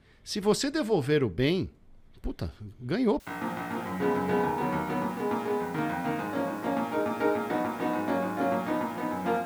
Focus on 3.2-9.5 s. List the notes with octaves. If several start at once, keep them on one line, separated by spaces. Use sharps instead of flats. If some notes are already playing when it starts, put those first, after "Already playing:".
A#1
A#2 F3
A#1
A#2 F3
F#2
C#3 F3 G#3 B3
F#2
C#3 F3 G#3 B3
D#2
D#3 F#3 B3
D#2
D#3 F#3 B3
A#2
G#3 B3
A#2
G#3 B3
F2
D#3 A#3
F2
D#3 A#3
G#2
F3 A#3 C#4
G#2
F3 A#3 C#4
A#2
G#3 D#4 A#4
A#2
G#3 D#4 A#4
A#2
F3 B3 D#4 F#4
A#2
F3 B3 D#4 F#4
G#2
F#3 A#3 C#4 F4
G#2
F#3 A#3 C#4 F4
A#2
F3 B3 D#4
A#2
F3 B3 D#4
F#2
F3 A#3 F4 A#4